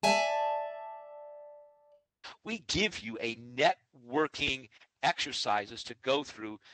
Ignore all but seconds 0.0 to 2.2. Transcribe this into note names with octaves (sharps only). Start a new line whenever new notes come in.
D5 E5 G#5 A5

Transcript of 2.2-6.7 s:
We give you a networking exercises to go through